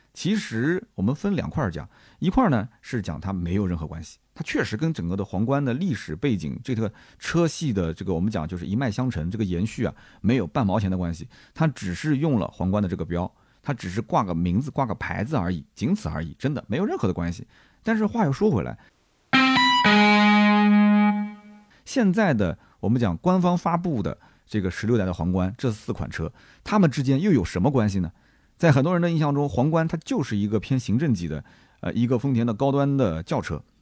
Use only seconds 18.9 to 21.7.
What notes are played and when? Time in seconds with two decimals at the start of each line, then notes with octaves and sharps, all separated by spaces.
19.34 C4
19.57 B5
19.86 G#3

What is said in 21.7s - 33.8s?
现在的我们讲官方发布的这个十六代的皇冠这四款车，它们之间又有什么关系呢？在很多人的印象中，皇冠它就是一个偏行政级的，呃，一个丰田的高端的轿车，